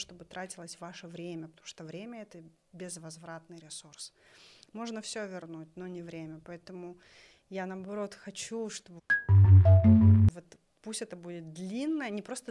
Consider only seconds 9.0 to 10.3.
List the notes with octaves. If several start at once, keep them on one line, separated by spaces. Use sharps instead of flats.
G#6
G2
F#2
E5
A3
G2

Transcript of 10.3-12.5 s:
вот пусть это будет длинная, не просто